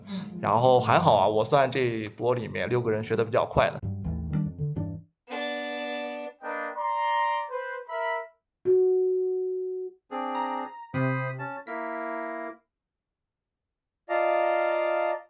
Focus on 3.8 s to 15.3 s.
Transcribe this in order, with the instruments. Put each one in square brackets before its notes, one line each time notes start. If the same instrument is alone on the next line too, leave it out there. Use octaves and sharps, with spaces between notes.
[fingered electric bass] G2 F#3
A1 D#2 E3 A3
D#3 G3 A3 D4
F2
D3
E1 G2 E3 D4
[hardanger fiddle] B3 D4
[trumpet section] A#3 D4 A#4 B4 D#5 G5
D5 A#5 C6
B4 C5
A#4 E5 B5
[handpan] F#4
[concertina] C4 D4 G#4
[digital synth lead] A#5
[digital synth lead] C3 [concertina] C5 B5 D#6
[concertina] C#4 A5
[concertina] A#3 E4 A#4 [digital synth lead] B6
[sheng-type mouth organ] F4 D5 D#5 F5 A5 A#5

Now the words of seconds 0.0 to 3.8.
嗯，然后还好啊，我算这一波里面六个人学的比较快的。